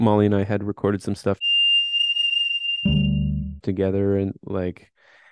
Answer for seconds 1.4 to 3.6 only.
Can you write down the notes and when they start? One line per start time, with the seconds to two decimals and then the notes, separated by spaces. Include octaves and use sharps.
1.41 F7
2.85 D2 G3